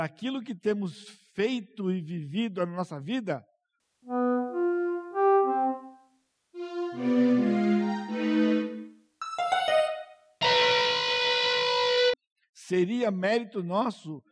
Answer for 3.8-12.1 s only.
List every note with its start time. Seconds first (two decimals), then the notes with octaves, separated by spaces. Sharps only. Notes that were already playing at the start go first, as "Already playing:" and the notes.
4.05 B3
4.51 F4
5.13 G4
5.44 C4
6.53 F4
6.92 C3 B3 D5
7.35 G#3 F4 F5
7.75 G5 A#5
8.06 A3 D#4 B4
9.22 E6
9.38 F5
9.52 F#5
9.68 D#5
10.43 B4 A#5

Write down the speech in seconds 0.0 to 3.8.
aquilo que temos feito e vivido na nossa vida,